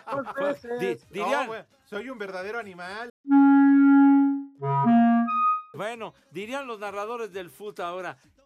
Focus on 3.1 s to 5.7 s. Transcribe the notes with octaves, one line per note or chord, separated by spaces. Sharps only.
C#4
C#3
A#3
D#6